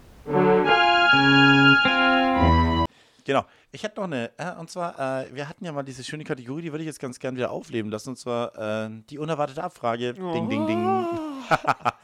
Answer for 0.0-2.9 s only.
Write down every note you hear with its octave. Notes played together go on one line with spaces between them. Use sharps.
D3 F#3
F4 G#5 F6
C#3
C4 F4
E2 B5